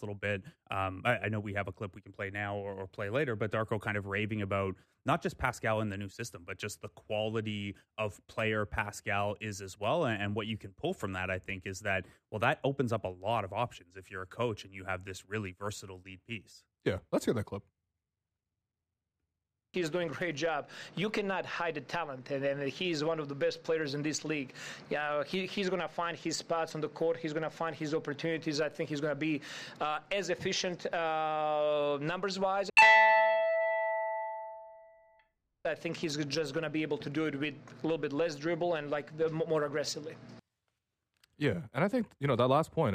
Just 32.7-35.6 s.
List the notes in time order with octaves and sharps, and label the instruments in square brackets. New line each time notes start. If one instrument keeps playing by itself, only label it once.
[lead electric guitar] E5 A5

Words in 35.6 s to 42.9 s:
I think he's just going to be able to do it with a little bit less dribble and like the, more aggressively. Yeah, and I think you know that last point.